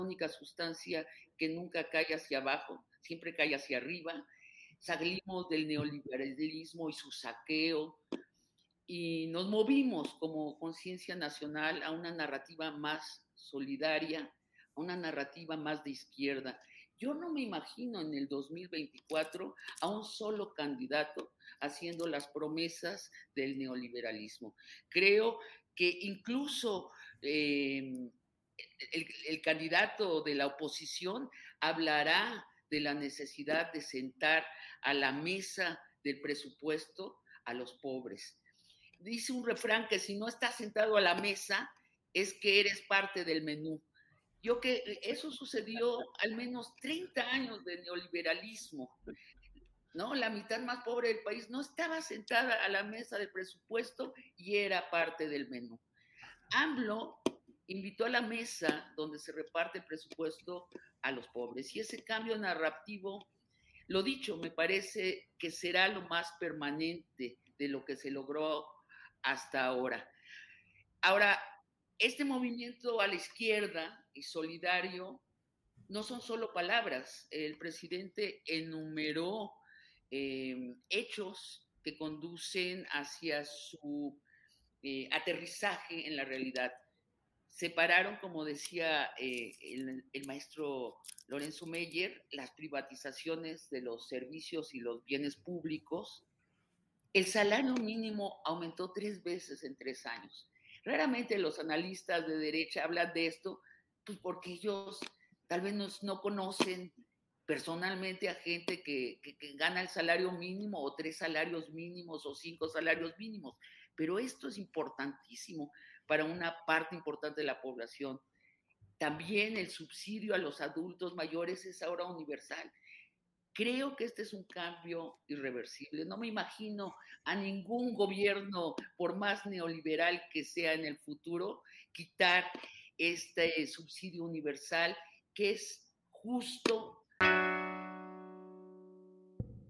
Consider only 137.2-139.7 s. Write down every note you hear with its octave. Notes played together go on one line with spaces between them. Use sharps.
F#3 D4 F#4 E5 G#5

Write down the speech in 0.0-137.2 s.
única sustancia que nunca cae hacia abajo, siempre cae hacia arriba. Salimos del neoliberalismo y su saqueo y nos movimos como conciencia nacional a una narrativa más solidaria, a una narrativa más de izquierda. Yo no me imagino en el 2024 a un solo candidato haciendo las promesas del neoliberalismo. Creo que incluso em, el, candidato de la oposición hablará de la necesidad de sentar a la mesa del presupuesto a los pobres. Dice un refrán que si no estás sentado a la mesa es que eres parte del menú. Yo que eso sucedió al menos 30 años de neoliberalismo. ¿no? La mitad más pobre del país no estaba sentada a la mesa del presupuesto y era parte del menú. AMLO invitó a la mesa donde se reparte el presupuesto a los pobres y ese cambio narrativo, lo dicho, me parece que será lo más permanente de lo que se logró hasta ahora. Ahora, este movimiento a la izquierda y solidario no son solo palabras. El presidente enumeró eh, hechos que conducen hacia su eh, aterrizaje en la realidad. Separaron, como decía eh, el, el, maestro Lorenzo Meyer, las privatizaciones de los servicios y los bienes públicos. El salario mínimo aumentó tres veces en tres años. Raramente los analistas de derecha hablan de esto, pues porque ellos tal vez no, conocen personalmente a gente que, gana el salario mínimo o tres salarios mínimos o cinco salarios mínimos. Pero esto es importantísimo para una parte importante de la población. También el subsidio a los adultos mayores es ahora universal. Creo que este es un cambio irreversible. No me imagino a ningún gobierno, por más neoliberal que sea en el futuro, quitar este subsidio universal que es justo,